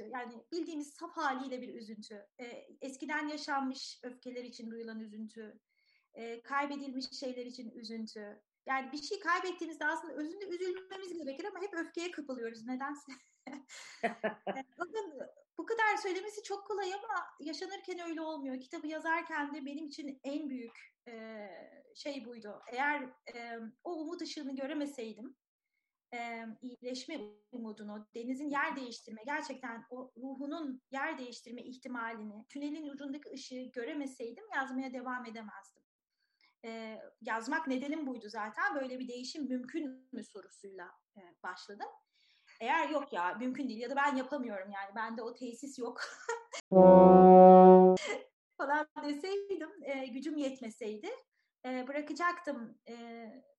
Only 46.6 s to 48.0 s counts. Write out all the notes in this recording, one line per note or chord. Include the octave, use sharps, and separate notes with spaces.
F2 F3 F#3